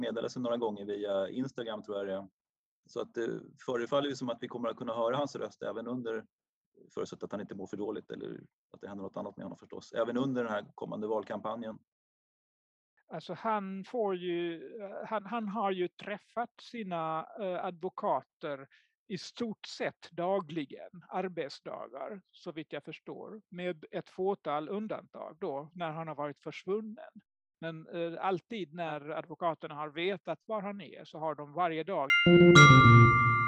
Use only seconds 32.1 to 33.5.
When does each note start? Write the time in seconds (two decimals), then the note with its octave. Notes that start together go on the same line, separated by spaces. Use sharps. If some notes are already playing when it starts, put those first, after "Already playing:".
Already playing: F6 C7 F7
32.26 F3
32.40 F3
32.55 D3 D6 F6 C7
32.70 C3
32.85 A#2